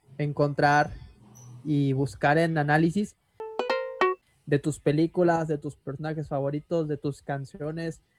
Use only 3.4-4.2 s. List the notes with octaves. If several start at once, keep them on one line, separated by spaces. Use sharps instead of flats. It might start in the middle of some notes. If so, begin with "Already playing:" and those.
Already playing: A4
B4
A#4 C5
F#4